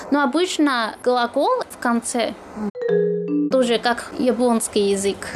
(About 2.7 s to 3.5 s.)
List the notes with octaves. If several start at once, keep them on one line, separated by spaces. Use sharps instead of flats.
B4
A#4
F3 G#4
D4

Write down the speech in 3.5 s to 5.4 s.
тоже как японский язык.